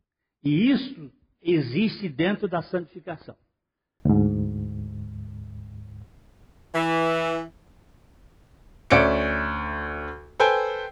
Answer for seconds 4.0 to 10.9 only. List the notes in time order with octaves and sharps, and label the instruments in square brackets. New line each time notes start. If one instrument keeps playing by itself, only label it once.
[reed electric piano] D2 G#2
[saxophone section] E3
[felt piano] D2 C#4 D5 E5 C#7 D7
A4 B4 C5 G5 G#5